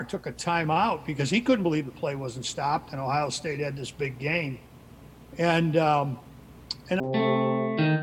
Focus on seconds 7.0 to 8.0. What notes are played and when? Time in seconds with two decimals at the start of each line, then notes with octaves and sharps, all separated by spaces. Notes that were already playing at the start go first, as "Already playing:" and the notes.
Already playing: C3
7.14 A3
7.79 D#3